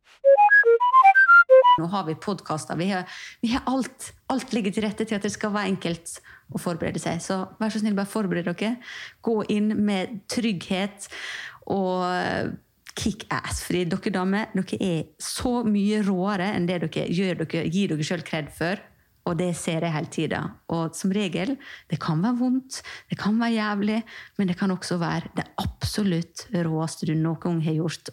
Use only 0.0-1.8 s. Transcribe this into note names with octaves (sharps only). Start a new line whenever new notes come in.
C#5
G#5
G#6
A#4
B5
C6
G5
G6
F6
C5
B5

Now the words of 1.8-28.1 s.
Nå har vi podkaster. Vi, vi, har alt. Alt ligger til rette til at det skal være enkelt å forberede seg. Så vær så snill, bare forbered dere. Gå inn med trygghet og kickass. Fordi dere damer dere er så mye råere enn det dere, gjør dere gir dere sjøl kred for. Og det ser jeg hele tida. Og som regel, det kan være vondt, det kan være jævlig, men det kan også være det absolutt råeste du noen gang har gjort.